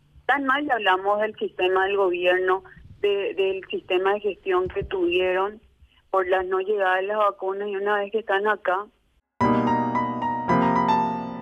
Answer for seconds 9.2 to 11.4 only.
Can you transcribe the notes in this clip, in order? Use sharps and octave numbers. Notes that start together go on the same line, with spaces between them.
B2 G3 A#3 D#4 B5
A#5
B5
A#5
C3 F3 A#3 B5
A#5
B5
A5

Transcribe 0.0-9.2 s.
Tan mal hablamos del sistema del gobierno, de, del sistema de gestión que tuvieron por la no llegada de las vacunas y una vez que están acá,